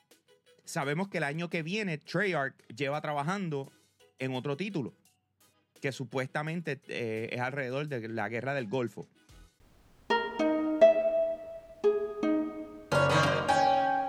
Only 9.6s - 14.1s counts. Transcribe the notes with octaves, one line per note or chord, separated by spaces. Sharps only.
A#4
D#4
E5
G#4
D#4
F#1 C#4 C#5 D5 F6
D#3 A#3 B3 C#4 G#4
F#2 A#3 C5 F7
C#4 G5 G#5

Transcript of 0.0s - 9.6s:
Sabemos que el año que viene Treyarch lleva trabajando en otro título, que supuestamente eh, es alrededor de la guerra del Golfo.